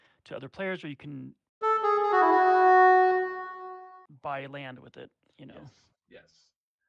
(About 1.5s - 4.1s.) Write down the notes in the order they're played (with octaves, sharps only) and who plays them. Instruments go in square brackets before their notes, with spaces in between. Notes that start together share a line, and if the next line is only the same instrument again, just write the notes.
[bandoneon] A4
G#4
G#4
F#4
E4
F#4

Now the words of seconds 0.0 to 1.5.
to other players, or you can